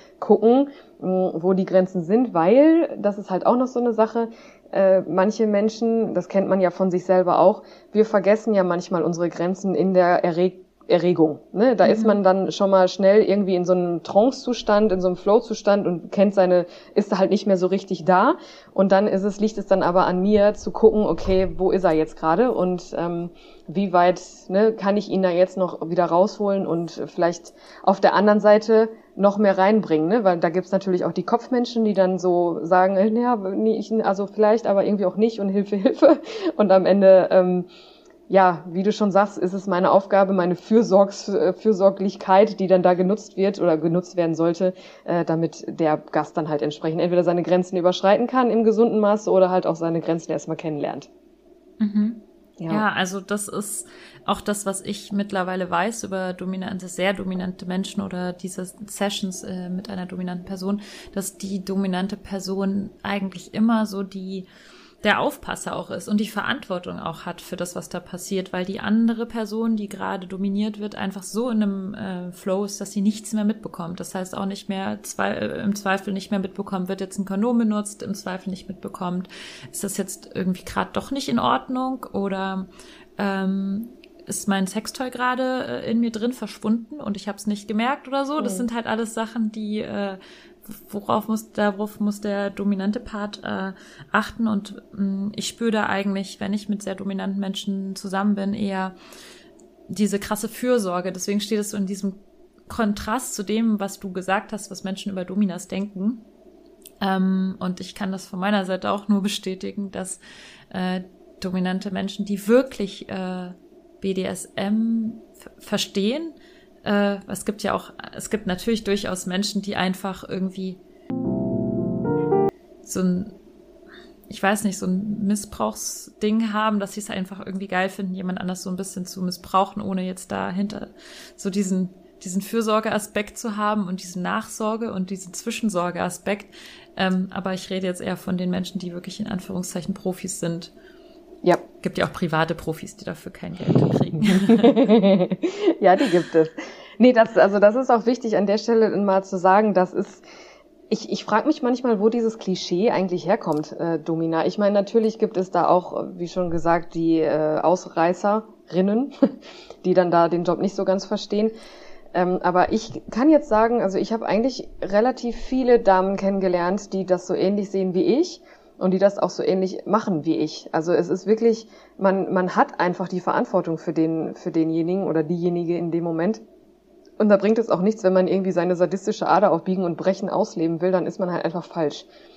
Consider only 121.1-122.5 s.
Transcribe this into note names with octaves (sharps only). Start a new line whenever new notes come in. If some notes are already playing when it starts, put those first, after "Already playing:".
Already playing: A#2 F3 C4
C2
A#2
F3
D3 A#4
A3 G4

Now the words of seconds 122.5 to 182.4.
so ein, ich weiß nicht, so ein Missbrauchsding haben, dass sie es einfach irgendwie geil finden, jemand anders so ein bisschen zu missbrauchen, ohne jetzt dahinter so diesen diesen Fürsorgeaspekt zu haben und diesen Nachsorge und diesen Zwischensorgeaspekt. Ähm, aber ich rede jetzt eher von den Menschen, die wirklich in Anführungszeichen Profis sind. Ja. Gibt ja auch private Profis, die dafür kein Geld kriegen. ja, die gibt es. Nee, das, also das ist auch wichtig an der Stelle mal zu sagen, das ist, ich, ich frage mich manchmal, wo dieses Klischee eigentlich herkommt, äh, Domina. Ich meine, natürlich gibt es da auch, wie schon gesagt, die äh, Ausreißerinnen, die dann da den Job nicht so ganz verstehen. Ähm, aber ich kann jetzt sagen, also ich habe eigentlich relativ viele Damen kennengelernt, die das so ähnlich sehen wie ich und die das auch so ähnlich machen wie ich. Also es ist wirklich, man, man hat einfach die Verantwortung für den, für denjenigen oder diejenige in dem Moment. Und da bringt es auch nichts, wenn man irgendwie seine sadistische Ader auf Biegen und Brechen ausleben will, dann ist man halt einfach falsch.